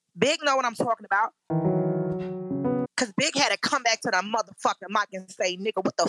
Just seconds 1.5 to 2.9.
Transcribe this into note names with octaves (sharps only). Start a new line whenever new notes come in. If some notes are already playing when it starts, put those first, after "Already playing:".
Already playing: D#3 E3
F#3
C#3
B3